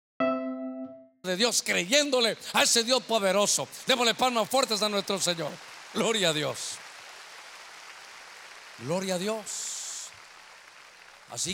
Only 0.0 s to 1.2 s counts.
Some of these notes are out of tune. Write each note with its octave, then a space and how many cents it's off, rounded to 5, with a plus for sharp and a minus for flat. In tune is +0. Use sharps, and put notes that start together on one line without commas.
C4 -15 E5 +0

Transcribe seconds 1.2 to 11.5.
de Dios creyéndole a ese Dios poderoso. Démosle palmas fuertes a nuestro Señor. Gloria a Dios. Gloria a Dios. Así